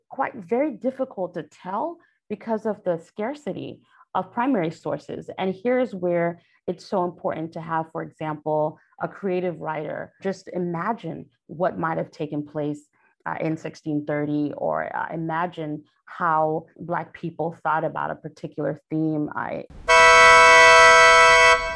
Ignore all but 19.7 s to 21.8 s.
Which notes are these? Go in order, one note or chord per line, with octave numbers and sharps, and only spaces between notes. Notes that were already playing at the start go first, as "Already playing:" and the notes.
B4 E5 C#6 E6 G6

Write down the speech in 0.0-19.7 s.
quite very difficult to tell because of the scarcity of primary sources. And here's where it's so important to have, for example, a creative writer just imagine what might have taken place uh, in 1630 or uh, imagine how black people thought about a particular theme I,